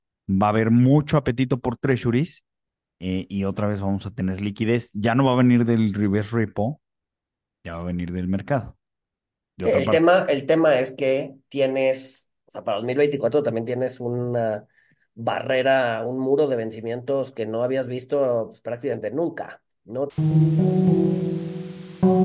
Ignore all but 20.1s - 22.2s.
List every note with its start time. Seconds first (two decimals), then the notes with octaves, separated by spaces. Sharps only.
20.18 D#3
20.31 E3
20.59 F#3
20.87 E3
22.03 F#3